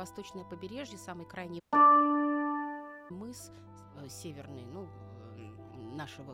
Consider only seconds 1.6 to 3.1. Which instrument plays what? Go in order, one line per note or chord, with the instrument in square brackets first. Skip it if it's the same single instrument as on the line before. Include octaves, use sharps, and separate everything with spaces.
[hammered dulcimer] D4 D5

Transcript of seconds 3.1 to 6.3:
мыс, э, северный, ну, э, нашего